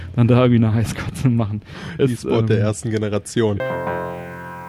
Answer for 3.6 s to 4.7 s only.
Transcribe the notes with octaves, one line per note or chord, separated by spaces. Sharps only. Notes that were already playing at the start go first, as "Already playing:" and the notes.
Already playing: C3 C5
F2
F2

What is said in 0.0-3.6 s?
dann da irgendwie eine Highscore zu machen. Die Ist, Sport der ähm, ersten Generation.